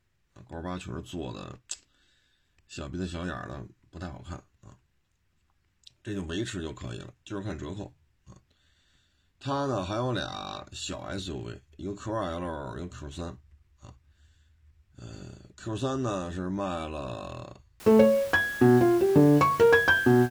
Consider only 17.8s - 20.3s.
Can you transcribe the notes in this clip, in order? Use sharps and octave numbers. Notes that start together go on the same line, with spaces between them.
A3
C#5
G#6
B2
F4
G4
D3
C#6
A#4
G#6
G6
B2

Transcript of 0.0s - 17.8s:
啊，高八确实做的小鼻子小眼的，不太好看啊。这就维持就可以了，就是看折扣啊。它呢还有俩小 SUV，一个 Q2L，一个 Q3 啊。呃，Q3 呢是卖了，